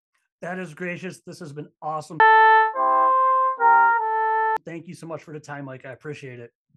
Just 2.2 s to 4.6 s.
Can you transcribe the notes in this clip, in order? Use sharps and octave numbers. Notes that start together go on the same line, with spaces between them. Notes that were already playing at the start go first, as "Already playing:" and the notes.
Already playing: A4
C4 E4 G4 C5
C4 G4 A#4
A4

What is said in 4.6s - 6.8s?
Thank you so much for the time, Mike. I appreciate it.